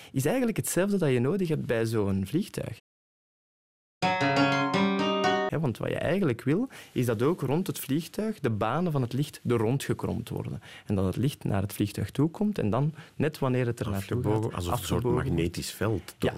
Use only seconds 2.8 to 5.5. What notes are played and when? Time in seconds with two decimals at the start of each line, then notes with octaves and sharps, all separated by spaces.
4.02 F#3
4.20 C#3
4.36 C#4
4.52 C6
4.74 G3
4.99 D#4
5.24 F#4